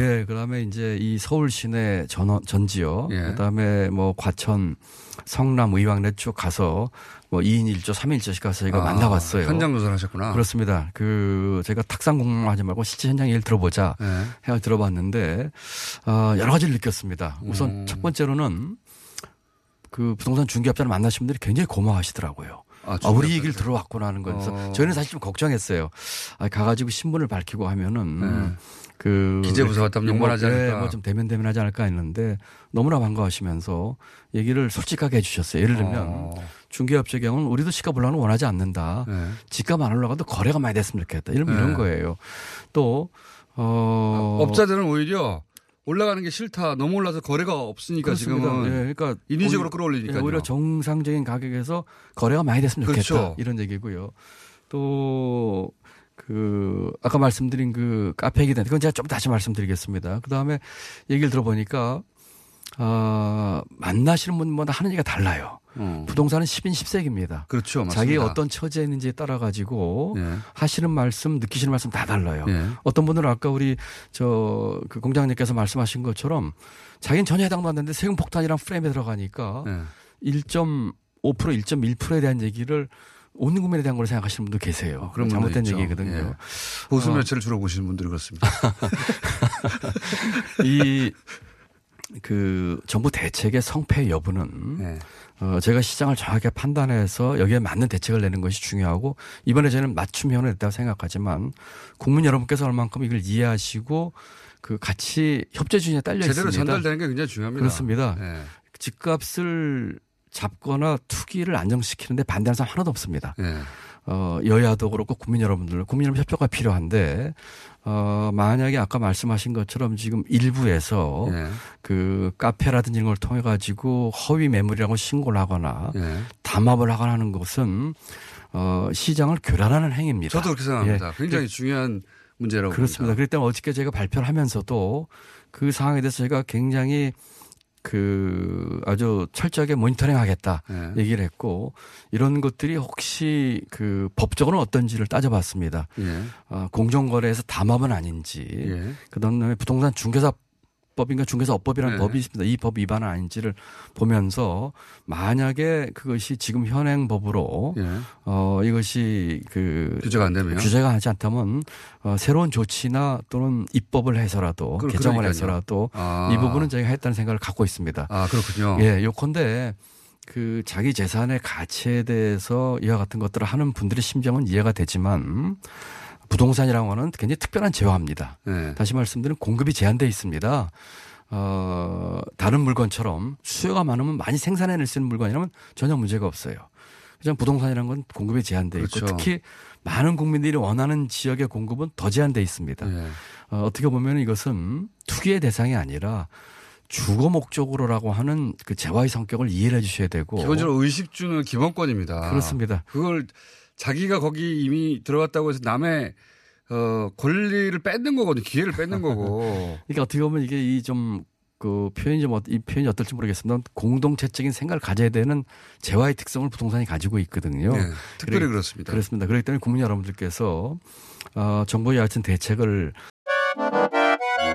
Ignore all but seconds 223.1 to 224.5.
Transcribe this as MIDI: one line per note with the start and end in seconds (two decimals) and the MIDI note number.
223.28 223.52 73
223.28 223.52 74
223.28 223.52 78
223.57 223.68 57
223.57 223.68 60
223.57 223.68 62
223.71 223.85 52
223.71 223.85 55
223.71 223.85 56
223.71 223.85 58
223.71 223.85 59
223.71 223.85 62
223.93 224.14 62
223.93 224.14 65
223.93 224.14 70
223.93 224.14 76
223.93 224.14 79
224.21 224.36 71
224.21 224.36 78
224.38 224.52 40
224.38 224.52 73
224.38 224.52 77
224.38 224.52 78
224.38 224.52 90